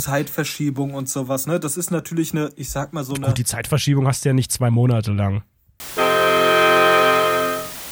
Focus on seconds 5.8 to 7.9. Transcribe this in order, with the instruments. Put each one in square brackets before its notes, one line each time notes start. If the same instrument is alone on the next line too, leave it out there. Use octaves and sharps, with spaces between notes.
[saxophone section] F2 C3 F3 C4 G4 D#5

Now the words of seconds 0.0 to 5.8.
die Zeitverschiebung und sowas. Ne, das ist natürlich eine, ich sag mal so eine. Gut, die Zeitverschiebung hast du ja nicht zwei Monate lang.